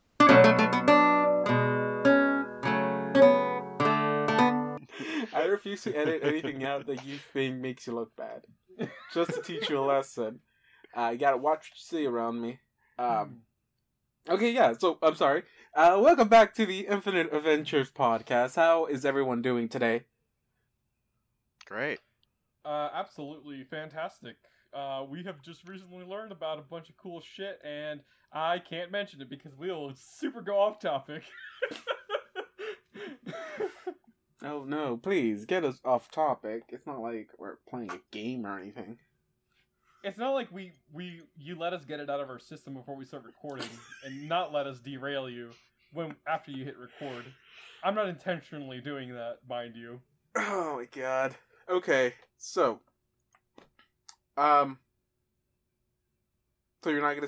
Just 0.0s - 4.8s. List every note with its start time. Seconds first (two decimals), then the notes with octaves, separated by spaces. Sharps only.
0.20 D4
0.29 B2 F#3 A3 C#4
0.44 A3
0.59 A3
0.73 B3
0.88 D4
1.46 B2 G#3
2.05 C#4
2.63 C#3 F#3 A3
3.15 C#4
3.22 B3
3.80 D3
3.85 A3
4.28 A3
4.38 B3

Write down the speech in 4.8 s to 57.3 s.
I refuse to edit anything out that you think makes you look bad. Just to teach you a lesson. Uh, you gotta watch what you see around me. Um, okay, yeah, so I'm sorry. Uh, welcome back to the Infinite Adventures podcast. How is everyone doing today? Great. Uh, absolutely fantastic. Uh, we have just recently learned about a bunch of cool shit, and I can't mention it because we'll super go off topic. Oh no, please get us off topic. It's not like we're playing a game or anything. it's not like we we you let us get it out of our system before we start recording, and not let us derail you when after you hit record. I'm not intentionally doing that, mind you. Oh my god. Okay, so, um, so you're not gonna